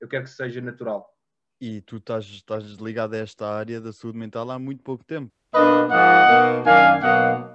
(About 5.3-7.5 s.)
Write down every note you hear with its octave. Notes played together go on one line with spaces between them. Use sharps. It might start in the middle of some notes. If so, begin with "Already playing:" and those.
B2 A#3 D4 B4 D#5
G#2 F3 A#3 D#4 D#5 F#5
B2 A#3 D#4
F#2 D#3 A#3 D4 F5 G#5
B2 F#3 A#3 D#4 D#5 F#5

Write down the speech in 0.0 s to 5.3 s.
eu quero que seja natural. E tu estás, estás ligado a esta área da saúde mental há muito pouco tempo,